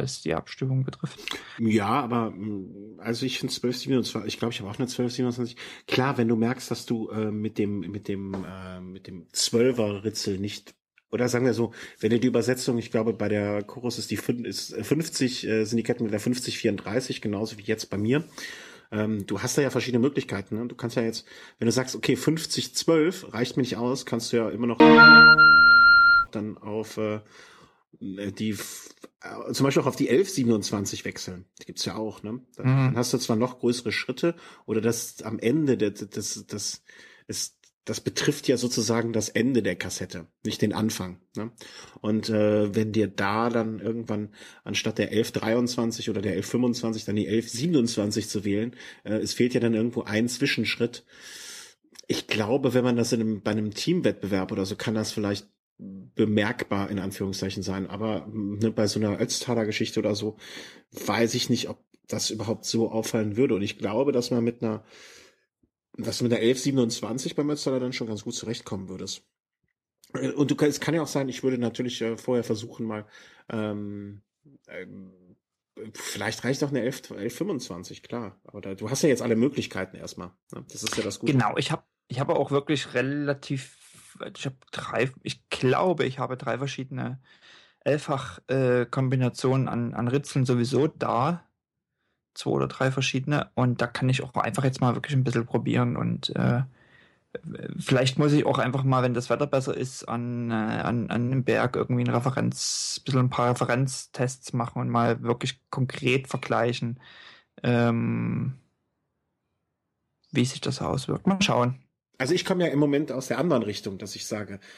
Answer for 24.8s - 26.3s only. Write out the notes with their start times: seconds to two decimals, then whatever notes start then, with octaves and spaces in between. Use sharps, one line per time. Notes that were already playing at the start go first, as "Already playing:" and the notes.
Already playing: D#3 A#3 D#4
24.98 F6
25.37 F6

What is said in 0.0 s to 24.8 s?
ist, die Abstufung betrifft. Ja, aber mm, also ich finde 1227, ich glaube, ich habe auch eine 1227. Klar, wenn du merkst, dass du äh, mit dem mit dem äh, mit dem Zwölfer Ritzel nicht oder sagen wir so, wenn ihr die Übersetzung, ich glaube, bei der Chorus ist die ist 50, äh, sind die Ketten mit der 50, 34, genauso wie jetzt bei mir ähm, du hast da ja verschiedene Möglichkeiten. Ne? Du kannst ja jetzt, wenn du sagst, okay, 50, 12 reicht mir nicht aus, kannst du ja immer noch